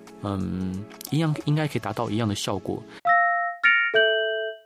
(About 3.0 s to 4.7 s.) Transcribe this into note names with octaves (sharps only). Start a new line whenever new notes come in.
F5 E6 A#6
F6 A6 A#6 C#7 D7 F7
A4 E5 G6 F#7